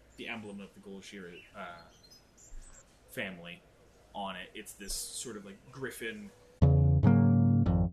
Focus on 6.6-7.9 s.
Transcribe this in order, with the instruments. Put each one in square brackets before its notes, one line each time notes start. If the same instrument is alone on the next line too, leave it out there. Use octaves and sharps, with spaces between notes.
[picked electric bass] E2 C#3
G#2 C#3 F#3 A#3
G#1 F2